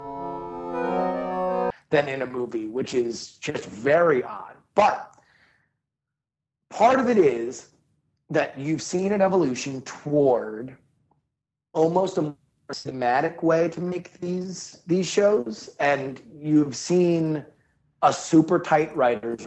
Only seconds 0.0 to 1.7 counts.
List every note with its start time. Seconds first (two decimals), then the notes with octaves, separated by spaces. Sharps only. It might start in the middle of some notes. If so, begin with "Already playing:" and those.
Already playing: C#3 A4
0.15 F3
0.48 C4
0.73 B4
0.82 F#3 A#4
0.97 D#5
1.14 F#3 D5
1.30 C#5
1.47 B3 C5